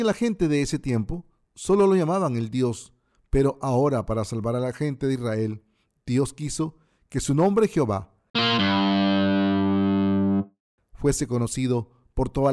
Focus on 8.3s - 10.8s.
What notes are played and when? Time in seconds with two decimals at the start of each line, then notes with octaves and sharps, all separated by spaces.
8.35 A#3 F4
8.59 G2